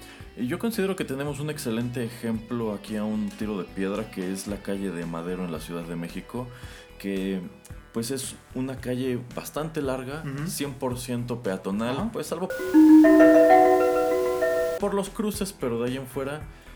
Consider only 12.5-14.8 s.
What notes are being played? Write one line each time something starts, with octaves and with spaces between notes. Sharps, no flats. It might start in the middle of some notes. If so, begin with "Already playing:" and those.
Already playing: C5
F#4
D#4
D#4
F#4 E5
B4 E5
B4 E5
F#4 F#5
F#4
B4
B4
F#4
F#4
B4 E5
B4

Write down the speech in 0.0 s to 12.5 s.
yo considero que tenemos un excelente ejemplo aquí a un tiro de piedra que es la calle de Madero en la Ciudad de México que pues es una calle bastante larga, 100% peatonal, pues salvo